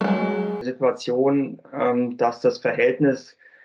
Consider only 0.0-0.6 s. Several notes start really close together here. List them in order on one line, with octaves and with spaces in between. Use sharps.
A3 G#3 F#3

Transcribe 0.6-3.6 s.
Situation, ähm, dass das Verhältnis